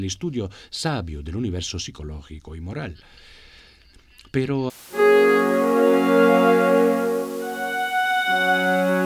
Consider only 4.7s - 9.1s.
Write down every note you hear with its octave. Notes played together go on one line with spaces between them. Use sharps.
F#3 A#3 C#4 G#4
F5
F#5
F#3 C#4